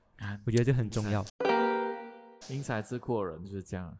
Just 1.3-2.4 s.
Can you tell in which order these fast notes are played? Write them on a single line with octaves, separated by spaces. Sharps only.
B4 G4 A#3